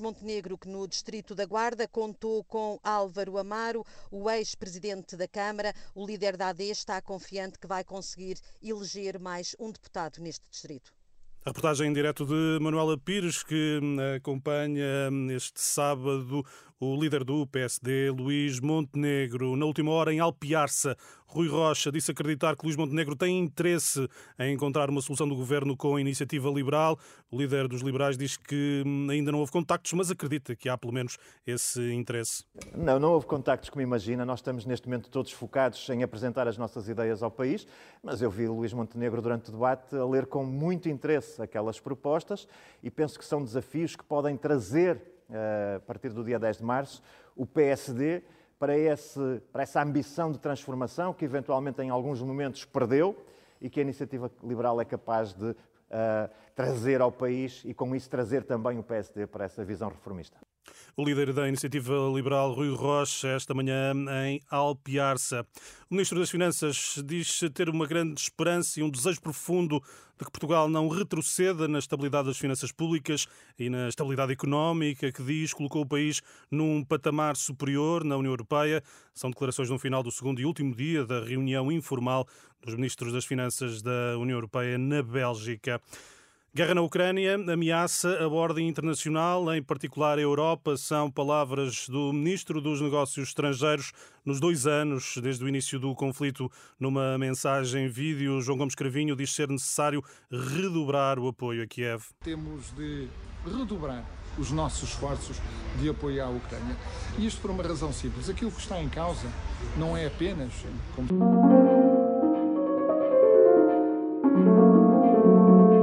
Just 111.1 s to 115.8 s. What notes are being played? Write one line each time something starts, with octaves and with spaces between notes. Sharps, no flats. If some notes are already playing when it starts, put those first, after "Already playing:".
Already playing: F#3
A#3
A#3
C#4
C4
A#3
C4
D#4
C#5
C#5
C#5
D#5
C#5
C5
A4
F#4
F4
D#4
C#4
F#3
A3
A#3
D#4
C4
A#3
A3
F#3
A3
F#3
A3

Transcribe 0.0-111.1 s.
Montenegro, que no Distrito da Guarda contou com Álvaro Amaro, o ex-presidente da Câmara. O líder da AD está confiante que vai conseguir eleger mais um deputado neste distrito. A reportagem em direto de Manuela Pires, que hum, acompanha hum, este sábado o líder do PSD, Luís Montenegro. Na última hora, em Alpiarça, Rui Rocha disse acreditar que Luís Montenegro tem interesse em encontrar uma solução do governo com a iniciativa liberal. O líder dos liberais diz que hum, ainda não houve contactos, mas acredita que há pelo menos esse interesse. Não, não houve contactos, como imagina. Nós estamos neste momento todos focados em apresentar as nossas ideias ao país, mas eu vi Luís Montenegro durante o debate a ler com muito interesse aquelas propostas e penso que são desafios que podem trazer, eh, a partir do dia 10 de março, o PSD para, esse, para essa ambição de transformação que eventualmente em alguns momentos perdeu e que a iniciativa liberal é capaz de uh, trazer ao país e com isso trazer também o PSD para essa visão reformista. O líder da Iniciativa Liberal, Rui Rocha, esta manhã em Alpiarça. O Ministro das Finanças diz ter uma grande esperança e um desejo profundo de que Portugal não retroceda na estabilidade das finanças públicas e na estabilidade económica, que diz colocou o país num patamar superior na União Europeia. São declarações no final do segundo e último dia da reunião informal dos ministros das Finanças da União Europeia na Bélgica. Guerra na Ucrânia ameaça a ordem internacional, em particular a Europa, são palavras do Ministro dos Negócios Estrangeiros nos dois anos desde o início do conflito. Numa mensagem vídeo, João Gomes Cravinho diz ser necessário redobrar o apoio a Kiev. Temos de redobrar os nossos esforços de apoio à Ucrânia. E isto por uma razão simples. Aquilo que está em causa não é apenas, como